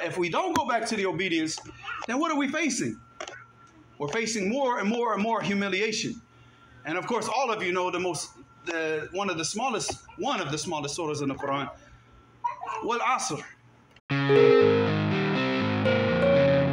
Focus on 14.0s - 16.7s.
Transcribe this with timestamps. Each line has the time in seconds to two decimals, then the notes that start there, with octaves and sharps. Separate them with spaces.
14.11 C#3
14.29 G#4
14.36 C4 A#4
14.61 G#2
14.87 D#3
15.11 G3
15.35 C4
15.60 G#2
15.85 A#3 C5
16.11 F2
16.22 C#5
16.34 C#3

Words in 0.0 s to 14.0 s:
If we don't go back to the obedience, then what are we facing? We're facing more and more and more humiliation. And of course, all of you know the most the, one of the smallest one of the smallest surahs in the Quran Asr.